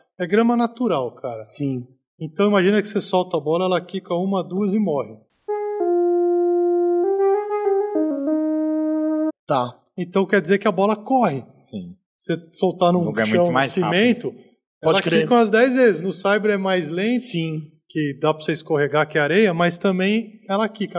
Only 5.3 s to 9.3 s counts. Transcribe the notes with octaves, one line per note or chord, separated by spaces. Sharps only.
G#4
F4
G4
G4
G#4
G#4
G4
G#4
D#4
C#4
D#4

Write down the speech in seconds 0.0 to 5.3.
é grama natural, cara. Sim, Então, imagina que você solta a bola, ela quica uma, duas e morre.